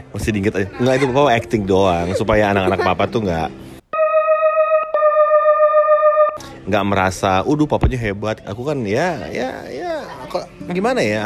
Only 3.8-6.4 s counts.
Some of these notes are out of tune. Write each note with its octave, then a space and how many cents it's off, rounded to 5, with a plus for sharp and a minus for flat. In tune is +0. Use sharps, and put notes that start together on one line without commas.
D#5 +15
D#5 -45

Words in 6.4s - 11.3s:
nggak merasa, "Uduh, papanya hebat." Aku kan ya ya ya kok gimana ya?